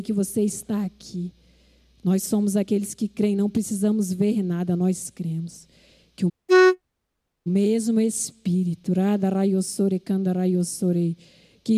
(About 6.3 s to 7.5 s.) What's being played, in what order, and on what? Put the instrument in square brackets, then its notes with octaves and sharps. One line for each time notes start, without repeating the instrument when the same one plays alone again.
[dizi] F#4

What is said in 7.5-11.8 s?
mesmo Espírito, que